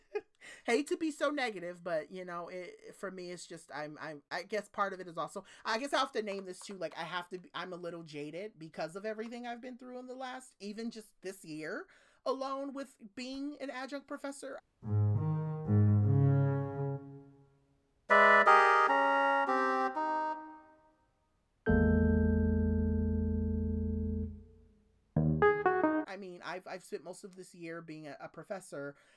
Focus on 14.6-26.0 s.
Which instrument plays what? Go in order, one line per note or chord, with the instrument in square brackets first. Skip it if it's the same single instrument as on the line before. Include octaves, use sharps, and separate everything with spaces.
[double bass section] G#2
D#3
G#2
C#3
[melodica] G#3 B4 D5 E5
G4 G#4 A#4 D#5
C#4 A#5
C4 G4
D#4
[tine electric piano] G#1 E2 G#3 A#3 A4 G6
[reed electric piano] D#2
G#4
F#4
D#4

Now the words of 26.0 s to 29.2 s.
I mean, I've I've spent most of this year being a, a professor